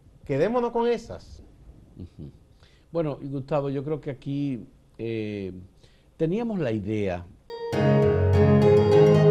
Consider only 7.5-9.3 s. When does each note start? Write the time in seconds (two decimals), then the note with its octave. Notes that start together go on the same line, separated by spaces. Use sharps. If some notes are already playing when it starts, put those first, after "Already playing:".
Already playing: A#4
7.72 C#3 G#3 D#4
8.02 F#2
8.33 C#3 G#3 D#4
8.62 G#2 G#4
8.77 A#4
8.91 D#3 G#3 D#4 G#4
9.06 C5
9.14 D#5